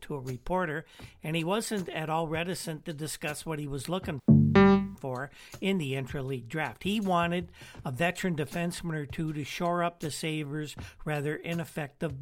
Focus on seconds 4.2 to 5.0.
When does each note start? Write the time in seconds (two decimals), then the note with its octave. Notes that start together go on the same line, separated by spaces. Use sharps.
4.28 G2 D3 F#3 A3
4.55 A1 G3